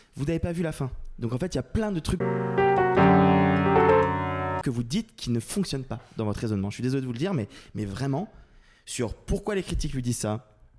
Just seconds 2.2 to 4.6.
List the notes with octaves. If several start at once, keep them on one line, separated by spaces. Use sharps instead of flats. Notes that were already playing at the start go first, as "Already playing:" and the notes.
Already playing: C3 F#3 A#3
G4
F#4
F#2 D3 F#3 G4
G4
F#4 A4
A4 C5